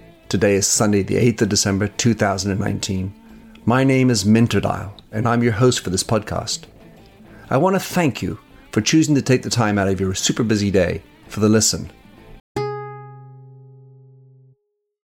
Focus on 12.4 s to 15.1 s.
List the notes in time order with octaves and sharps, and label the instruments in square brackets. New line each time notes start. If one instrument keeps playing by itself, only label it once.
[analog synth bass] C3 [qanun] G#4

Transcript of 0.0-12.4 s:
Today is Sunday, the 8th of December 2019. My name is Minter Dial, and I'm your host for this podcast. I want to thank you for choosing to take the time out of your super busy day for the listen.